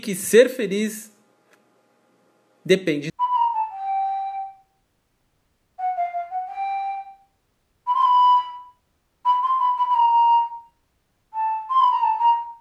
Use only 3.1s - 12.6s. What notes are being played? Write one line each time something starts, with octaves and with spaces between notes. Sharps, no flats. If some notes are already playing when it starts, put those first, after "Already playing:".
B5
B5
A#5
A5
G5
F#5
F5
F5
F#5
G5
B5
C6
B5
B5
C6
B5
B5
B5
A#5
A5
C6
B5
A#5
A5
A#5